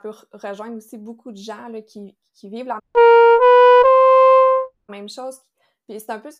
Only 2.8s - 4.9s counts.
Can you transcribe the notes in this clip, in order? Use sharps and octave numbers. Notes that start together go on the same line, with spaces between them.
A#4
B4
C5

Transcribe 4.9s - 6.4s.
même chose. Puis c'est un peu